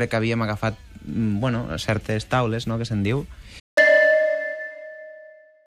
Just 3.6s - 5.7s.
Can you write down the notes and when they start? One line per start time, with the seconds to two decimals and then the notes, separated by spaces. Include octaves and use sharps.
3.77 D5 D#5 A6 C7